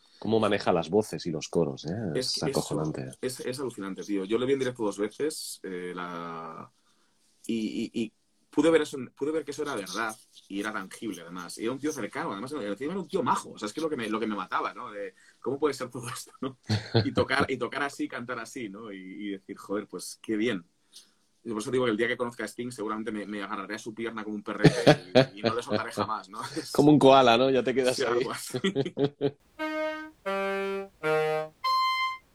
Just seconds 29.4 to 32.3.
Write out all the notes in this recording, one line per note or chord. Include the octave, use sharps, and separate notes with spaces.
D#4
G3
D#3
C6